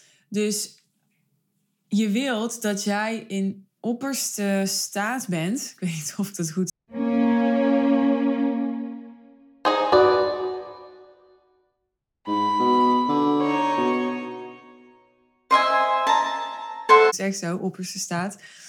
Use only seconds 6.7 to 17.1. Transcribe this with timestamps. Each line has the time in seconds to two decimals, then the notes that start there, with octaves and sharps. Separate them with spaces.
6.92 A#3 C#4
9.65 D#4 G#4 C5
9.92 F#4 B4 D5
12.27 G#2 B5
12.59 B2
13.08 D3
13.41 D#4 C#5
13.77 B2
15.51 C5 D#5 E5 G#5
16.07 A5 A#5
16.89 A4 C5 E5 F#5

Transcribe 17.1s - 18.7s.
zeg zo, opperste staat,